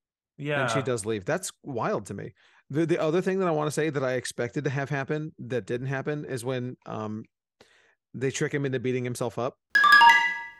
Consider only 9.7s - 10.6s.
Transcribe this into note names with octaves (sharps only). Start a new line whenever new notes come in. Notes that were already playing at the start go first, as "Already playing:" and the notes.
G#6
D6
G#6
A#5
B6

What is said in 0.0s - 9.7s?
yeah. and she does leave. That's wild to me. The the other thing that I want to say that I expected to have happen that didn't happen is when um they trick him into beating himself up.